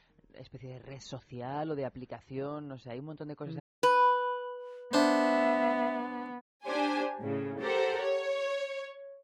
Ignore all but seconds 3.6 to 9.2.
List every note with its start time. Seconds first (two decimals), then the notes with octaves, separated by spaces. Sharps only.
3.83 B4
4.93 B3 D4 C5 E5
6.65 D4 G4 C5 G#5
7.19 A2 C#3
7.60 G4 A4 A#4 C5 F#5
8.00 C#5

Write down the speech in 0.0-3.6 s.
especie de red social o de aplicación, no sé, hay un montón de cosas Mm.